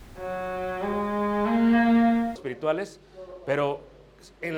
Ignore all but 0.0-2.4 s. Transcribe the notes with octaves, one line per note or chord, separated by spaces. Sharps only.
F#3
G#3
A#3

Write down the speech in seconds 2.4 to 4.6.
espirituales, pero en